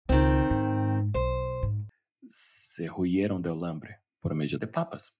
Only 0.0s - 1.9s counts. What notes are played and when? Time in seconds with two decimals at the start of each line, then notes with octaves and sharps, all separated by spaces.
0.09 C#2 D#3 C4
0.50 G#2
1.14 B1 C5
1.63 G#2